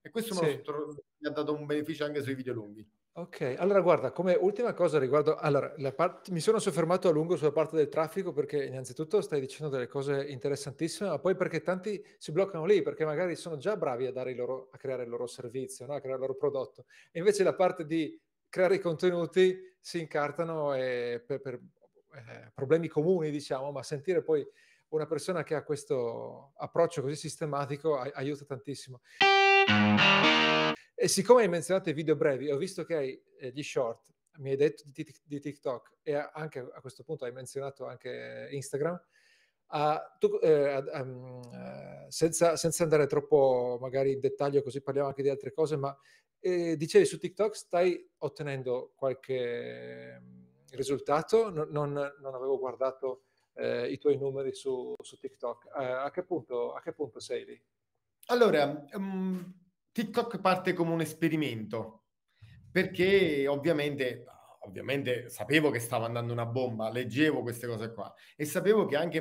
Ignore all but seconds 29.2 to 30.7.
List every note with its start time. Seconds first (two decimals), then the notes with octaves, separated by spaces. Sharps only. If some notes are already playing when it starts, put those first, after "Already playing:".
29.22 G4
29.68 G#2
29.98 D#2 G3
30.23 A#3 D#4